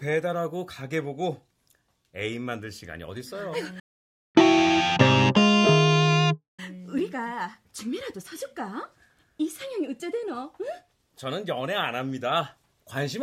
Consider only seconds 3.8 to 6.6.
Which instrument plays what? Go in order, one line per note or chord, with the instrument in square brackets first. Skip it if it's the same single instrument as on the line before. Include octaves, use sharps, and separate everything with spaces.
[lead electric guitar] F3 G5 [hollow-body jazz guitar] E4 F#4
[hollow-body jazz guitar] C2 C3 D5 [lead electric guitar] G#2
[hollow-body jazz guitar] G#3 [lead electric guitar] F4
[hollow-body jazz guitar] D#3 G#4 E5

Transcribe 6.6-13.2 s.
우리가 죽미라도 사줄까? 이상형이 어쩌대노? 응? 저는 연애 안 합니다. 관심